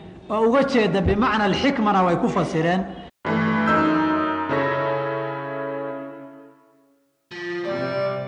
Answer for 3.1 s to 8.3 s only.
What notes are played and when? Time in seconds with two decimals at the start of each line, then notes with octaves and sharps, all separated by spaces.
3.25 G2 E3 A3
3.66 F#2 D#4 E6 G6
4.49 C#3 C#4 E4 A4 C#5 A#6
7.31 F3
7.65 C3 G3 D5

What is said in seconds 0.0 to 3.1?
oo uga jeeda bimacna alxikmana way ku fasireen